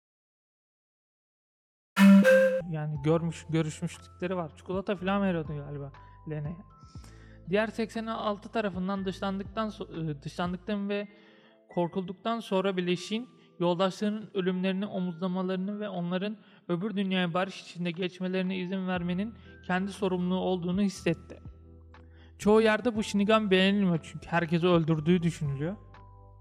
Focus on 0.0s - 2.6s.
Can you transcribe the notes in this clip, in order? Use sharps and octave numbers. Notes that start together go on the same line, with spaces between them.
G3
C5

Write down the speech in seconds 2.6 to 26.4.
Yani görmüş görüşmüşlükleri var. Çikolata falan veriyordu galiba Lena'ya. Diğer 86 tarafından dışlandıktan so- dışlandıktan ve korkulduktan sonra bile Shin yoldaşlarının ölümlerini omuzlamalarını ve onların öbür dünyaya barış içinde geçmelerine izin vermenin kendi sorumluluğu olduğunu hissetti. Çoğu yerde bu Shinigami beğenilmiyor çünkü herkesi öldürdüğü düşünülüyor.